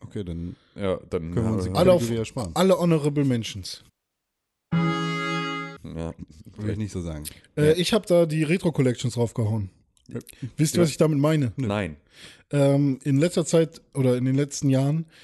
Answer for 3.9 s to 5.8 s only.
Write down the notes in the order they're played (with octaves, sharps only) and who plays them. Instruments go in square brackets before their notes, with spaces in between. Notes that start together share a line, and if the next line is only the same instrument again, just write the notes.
[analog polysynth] E3 [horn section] C#4 G#4